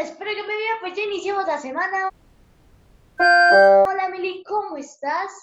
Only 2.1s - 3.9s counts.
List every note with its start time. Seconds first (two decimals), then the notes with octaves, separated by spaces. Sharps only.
3.20 F4 G6
3.52 G3